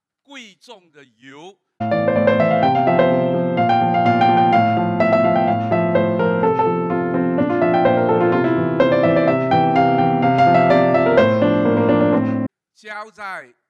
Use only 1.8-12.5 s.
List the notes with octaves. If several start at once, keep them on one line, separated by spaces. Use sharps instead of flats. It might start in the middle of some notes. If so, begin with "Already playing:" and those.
Already playing: A2 F5
E3 D5
C5
A2 D5
C5
E3 E5
F5
C3 G5
F5
F3 E5
C5
C3
F3
A#2 F5
G5
F3
F5
A#2 F5
G5
F3
G5
A2 F5
F3 F5
A2 E5
E5
F3 F5
G5
A2 F5
F3 E5
A2 C5
F3 A#4
C3 A4
A4
F3
C3 F4
F3 C4
A#2 D4
F4
F3 E5
G5
A#2 C5
A#4
F3 A4
F4
C3 F4
E4
E3
C3 C5
D5
E3 E5
D5
C3 E5
E3 G5
C3 F5
E3 G5
C3 F5
F5
F3
E5
C3 D5
F3 E5
A#4
A2 C5
F3 D4
A2 A#3
A#3
F3 D4
D4
A2 C4